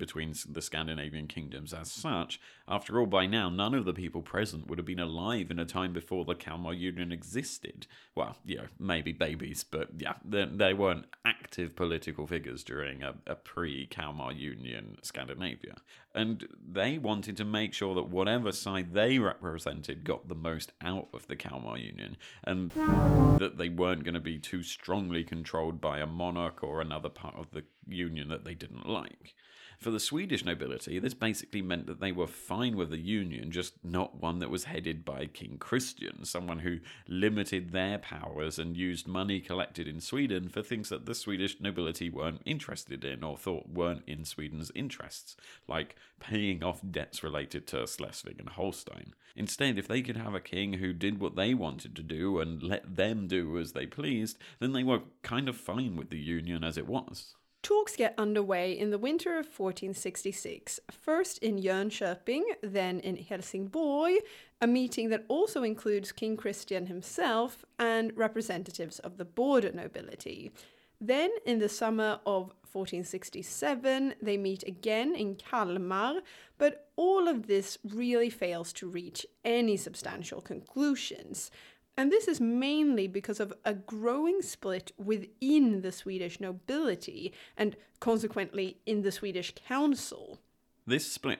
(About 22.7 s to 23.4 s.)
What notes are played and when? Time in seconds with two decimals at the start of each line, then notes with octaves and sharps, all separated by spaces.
22.75 D#4
22.87 A1 G2 D3 D4
23.02 C#4
23.17 C4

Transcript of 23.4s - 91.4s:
that they weren't going to be too strongly controlled by a monarch or another part of the union that they didn't like. For the Swedish nobility, this basically meant that they were fine with the union, just not one that was headed by King Christian, someone who limited their powers and used money collected in Sweden for things that the Swedish nobility weren't interested in or thought weren't in Sweden's interests, like paying off debts related to Schleswig and Holstein. Instead, if they could have a king who did what they wanted to do and let them do as they pleased, then they were kind of fine with the union as it was. Talks get underway in the winter of 1466, first in Jönköping, then in Helsingborg, a meeting that also includes King Christian himself and representatives of the border nobility. Then, in the summer of 1467, they meet again in Kalmar, but all of this really fails to reach any substantial conclusions. And this is mainly because of a growing split within the Swedish nobility and consequently in the Swedish council. This split